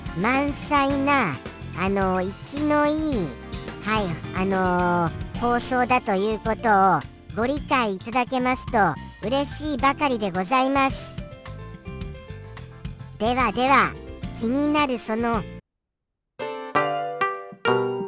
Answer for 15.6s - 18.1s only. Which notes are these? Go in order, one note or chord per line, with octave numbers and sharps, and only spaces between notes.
C4 D4 A4
D3 G4 B4 D5 F5
G4
B2 G3 A#4 A#5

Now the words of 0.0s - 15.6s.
満載なあの生きのいいはい。あのー、放送だということをご理解いただけますと嬉しいばかりでございます。ではでは気になるその